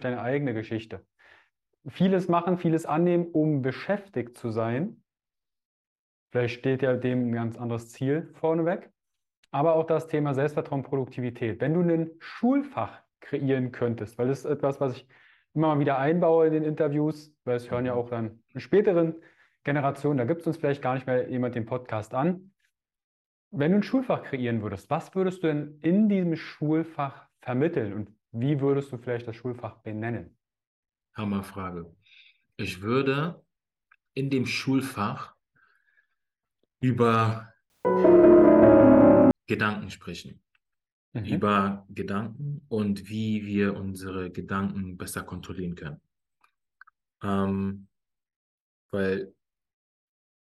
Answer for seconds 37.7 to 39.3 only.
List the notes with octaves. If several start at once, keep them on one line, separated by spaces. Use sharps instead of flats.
F#3 A4 B4
D#4 F4
A3 D#4 F4
D4 E4
A2 C#4 D#4
C4 D4
F#3 C4 D4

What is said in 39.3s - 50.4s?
Gedanken sprechen. Mhm. Über Gedanken und wie wir unsere Gedanken besser kontrollieren können. Ähm, weil